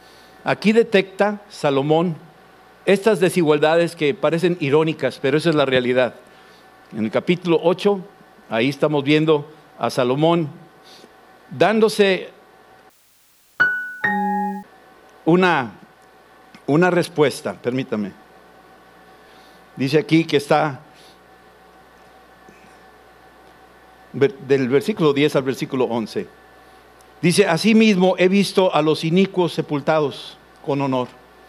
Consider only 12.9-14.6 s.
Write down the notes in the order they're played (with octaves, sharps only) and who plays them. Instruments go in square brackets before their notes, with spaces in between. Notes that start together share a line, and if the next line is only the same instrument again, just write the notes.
[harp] F#6
[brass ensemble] G3 G#5 [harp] A#6